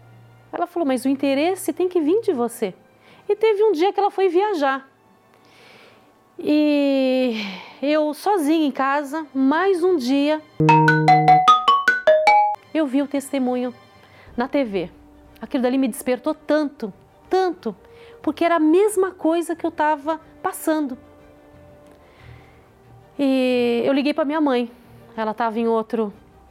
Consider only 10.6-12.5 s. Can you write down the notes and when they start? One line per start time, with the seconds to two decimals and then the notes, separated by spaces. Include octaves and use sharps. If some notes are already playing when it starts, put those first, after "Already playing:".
Already playing: D#3
10.69 A#5
10.88 F#6
11.08 F#5
11.28 F#5
11.48 D#6
11.68 C#6
11.88 F#6
12.07 D#5
12.27 G#5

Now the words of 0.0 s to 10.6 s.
Ela falou: mas o interesse tem que vir de você. E teve um dia que ela foi viajar. E eu sozinha em casa, mais um dia,